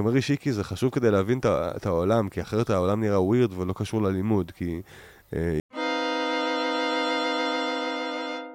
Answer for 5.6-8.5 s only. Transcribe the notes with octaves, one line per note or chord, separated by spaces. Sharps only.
C4 D#4 B4 F5